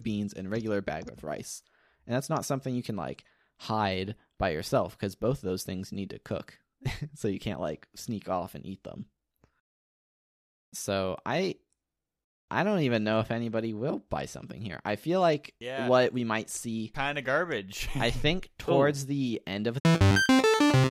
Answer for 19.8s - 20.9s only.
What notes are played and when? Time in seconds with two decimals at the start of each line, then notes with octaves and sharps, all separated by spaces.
19.85 E3
20.01 G2
20.16 G6
20.29 C4
20.44 A4
20.60 D4
20.74 C3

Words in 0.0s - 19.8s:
beans and regular bag of rice. And that's not something you can like hide by yourself because both of those things need to cook. so you can't like sneak off and eat them. So I I don't even know if anybody will buy something here. I feel like Yeah. what we might see kind of garbage. I think towards the end of